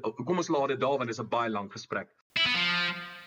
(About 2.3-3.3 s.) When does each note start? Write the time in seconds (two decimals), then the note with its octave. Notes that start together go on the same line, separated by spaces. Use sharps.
2.37 E4
2.46 B3
2.55 F3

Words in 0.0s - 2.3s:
kom ons laat dit daar want dit is 'n baie lang gesprek